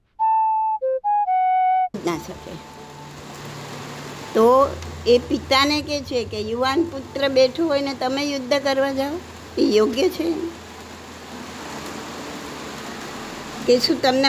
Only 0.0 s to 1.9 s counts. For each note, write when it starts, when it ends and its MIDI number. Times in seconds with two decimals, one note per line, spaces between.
0.20 0.75 81
0.82 0.97 72
1.04 1.26 80
1.26 1.85 78